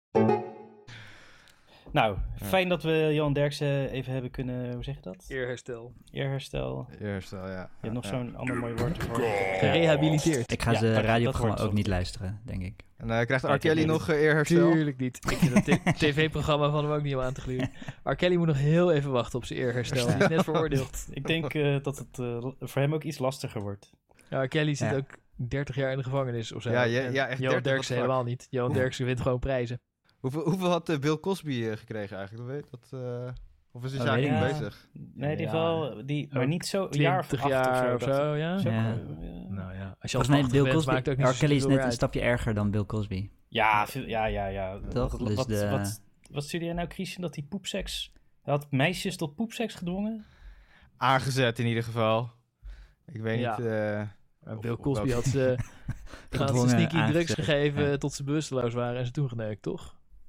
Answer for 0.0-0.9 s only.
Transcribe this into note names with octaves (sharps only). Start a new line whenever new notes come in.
A2 G4 A4
F#4 G#4